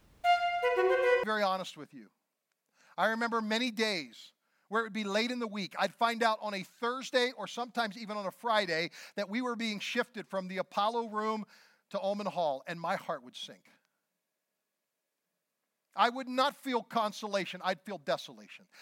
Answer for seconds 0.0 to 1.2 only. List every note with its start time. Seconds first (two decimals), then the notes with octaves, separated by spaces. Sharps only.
0.24 F5
0.63 B4
0.76 F#4
0.89 C5
1.02 B4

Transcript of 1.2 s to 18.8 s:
very honest with you. I remember many days where it would be late in the week. I'd find out on a Thursday or sometimes even on a Friday that we were being shifted from the Apollo room to Oelman Hall, and my heart would sink. I would not feel consolation, I'd feel desolation.